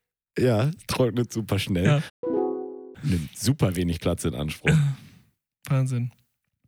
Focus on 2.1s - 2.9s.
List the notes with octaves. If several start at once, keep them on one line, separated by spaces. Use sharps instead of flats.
C4 E4 F#4 G#4 B4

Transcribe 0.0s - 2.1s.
Ja, trocknet super schnell. Ja.